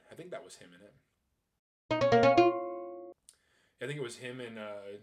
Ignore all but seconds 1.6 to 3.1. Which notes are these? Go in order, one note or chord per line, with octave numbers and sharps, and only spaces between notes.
D#4
C#4
A#3
C#4
F4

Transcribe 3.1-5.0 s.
I think it was him and uh,